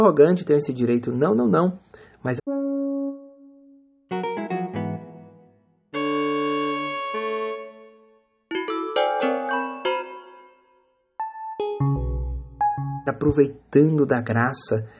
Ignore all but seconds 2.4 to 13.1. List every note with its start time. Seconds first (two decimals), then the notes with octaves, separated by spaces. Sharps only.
2.47 C#4
4.11 F#3 F#4 A#4
4.23 A#4
4.37 G#3 E4
4.50 F3 F#3 F#4
4.74 G#2 E3 B3
5.94 D3 C#5
7.14 A3
8.51 E4 F#4
8.68 A4 E6
8.96 A4 C5 D5 G5 G#5
9.20 C4 A#4 C#5 G#5
9.49 B5 C#6 G6
9.85 F#4 C5 A#5 B5
11.20 A5
11.60 G#4
11.80 C#3
11.96 B1
12.61 G#5
12.78 C#3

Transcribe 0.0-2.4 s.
arrogante tenho esse direito, não, não, não. Mas